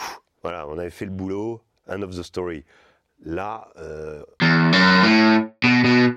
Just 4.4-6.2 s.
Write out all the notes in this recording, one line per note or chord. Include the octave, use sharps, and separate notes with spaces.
E2
F#2
A2
B2
B2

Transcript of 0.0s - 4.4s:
voilà, on avait fait le boulot, end of the story. Là, euh,